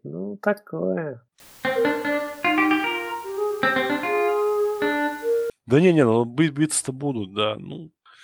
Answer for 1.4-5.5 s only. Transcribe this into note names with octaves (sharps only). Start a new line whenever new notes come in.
C4 C5
A#4
D4 C5
D4 D5
D#4 F4
G4
G4
F4 A#4
G4
G#4
G4
C4
C4
D4
F4 G#4
D4
A#4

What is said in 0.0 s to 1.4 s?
Ну, такое.